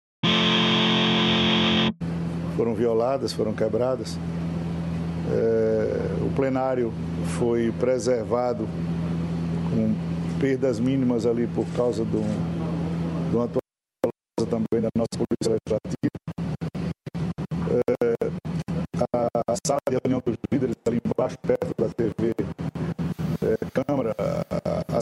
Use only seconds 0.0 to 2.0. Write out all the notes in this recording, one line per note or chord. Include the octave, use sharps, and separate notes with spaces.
F3 A3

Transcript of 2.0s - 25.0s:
foram violadas, foram quebradas. É, o plenário foi preservado com perdas mínimas ali por causa de uma atualização também da nossa Polícia Legislativa. É, a, sala de reunião dos líderes ali embaixo, perto da TV